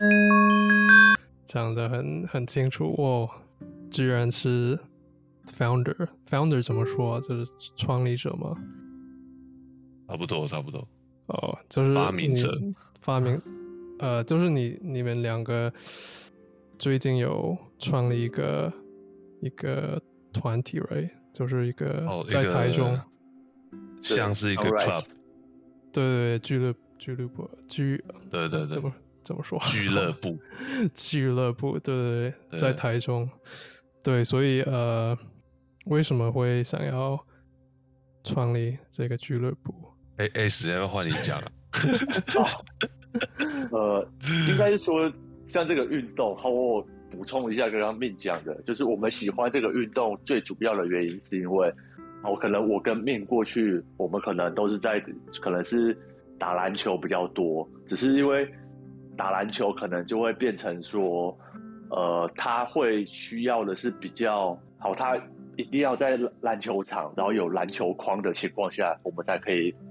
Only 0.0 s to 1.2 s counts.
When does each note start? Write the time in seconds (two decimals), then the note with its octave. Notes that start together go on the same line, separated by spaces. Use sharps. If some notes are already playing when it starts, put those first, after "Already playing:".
Already playing: G#3 G#6
0.11 D#7
0.31 C#6
0.50 G7
0.70 G#6
0.89 G6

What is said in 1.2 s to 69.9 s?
讲的很很清楚，哇，居然是 founder，founder 怎么说？就是创立者吗？差不多差不多。哦，就是发明者，发明，呃，就是你你们两个最近有创立一个一个 团体，right？就是一个在台中，像是一个 club。对对，俱乐俱乐部俱对对对，怎么怎么说？俱乐部俱乐部，对对对，在台中，对，所以呃，为什么会想要创立这个俱乐部？哎哎，时间要换你讲了。呃，应该是说，像这个运动，好，我补充一下刚刚命讲的，就是我们喜欢这个运动最主要的原因，是因为。我可能我跟命过去，我们可能都是在可能是打篮球比较多，只是因为打篮球可能就会变成说，呃，他会需要的是比较好，他一定要在篮球场，然后有篮球框的情况下，我们才可以